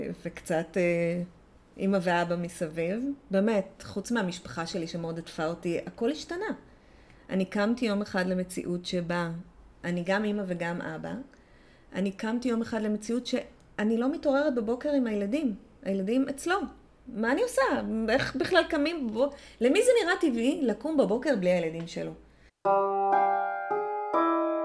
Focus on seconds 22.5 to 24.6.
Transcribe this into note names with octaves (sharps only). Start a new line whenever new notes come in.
G3
F5 G5 G#5
G#4
E4 D#5 D6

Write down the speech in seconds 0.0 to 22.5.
וקצת אה, אימא ואבא מסביב. באמת, חוץ מהמשפחה שלי שמאוד עטפה אותי, הכל השתנה. אני קמתי יום אחד למציאות שבה אני גם אימא וגם אבא. אני קמתי יום אחד למציאות שאני לא מתעוררת בבוקר עם הילדים. הילדים אצלו. מה אני עושה? איך בכלל קמים בבוקר? למי זה נראה טבעי לקום בבוקר בלי הילדים שלו?